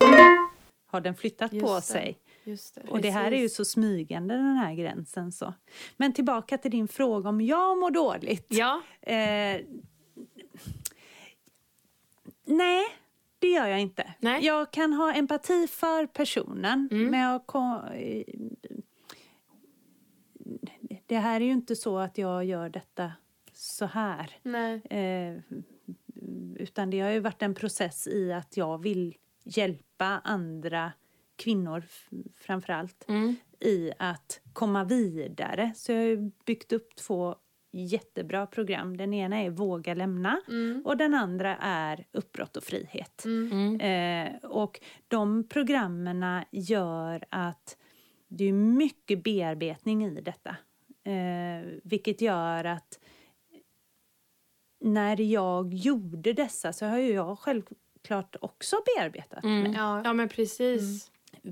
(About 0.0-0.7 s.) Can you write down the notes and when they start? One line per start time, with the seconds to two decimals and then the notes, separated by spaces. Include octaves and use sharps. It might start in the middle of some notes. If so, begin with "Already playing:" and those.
0.01 C5
0.07 C#4
0.12 D#5
0.18 F4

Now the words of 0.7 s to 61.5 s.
har den flyttat Just på det. sig? Just det. Och det här är ju så smygande den här gränsen. Så. Men tillbaka till din fråga om jag mår dåligt. Ja. Eh, nej, det gör jag inte. Nej. Jag kan ha empati för personen mm. men jag det här är ju inte så att jag gör detta så här. Eh, utan det har ju varit en process i att jag vill hjälpa andra kvinnor framförallt mm. i att komma vidare. Så jag har byggt upp två jättebra program. Den ena är Våga lämna mm. och den andra är Uppbrott och frihet. Mm. Eh, och de programmen gör att det är mycket bearbetning i detta. Eh, vilket gör att när jag gjorde dessa så har ju jag självklart också bearbetat mm. mig. Ja. ja, men precis. Mm.